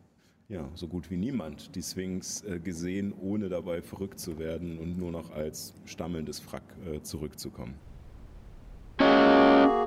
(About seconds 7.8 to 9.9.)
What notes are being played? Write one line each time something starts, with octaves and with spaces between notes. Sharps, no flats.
A#3 C#4 F#4 G#4 C#5 D#5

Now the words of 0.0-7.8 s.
ja, so gut wie niemand die Sphinx äh, gesehen, ohne dabei verrückt zu werden und nur noch als stammelndes Wrack äh, zurückzukommen.